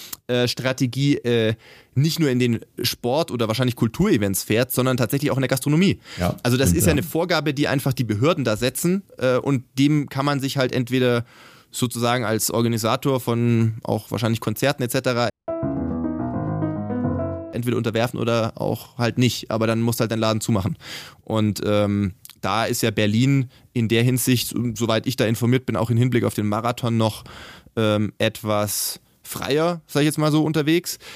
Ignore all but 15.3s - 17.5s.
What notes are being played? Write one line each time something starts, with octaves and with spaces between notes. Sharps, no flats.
E4
C#2
E2
E2
D#4
B1
G#1
G#1
D#4
G#2
B3
F#1
E4